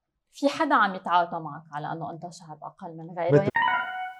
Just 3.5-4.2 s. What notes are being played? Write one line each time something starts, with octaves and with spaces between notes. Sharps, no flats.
A#5
B5
F#5
F5
F#5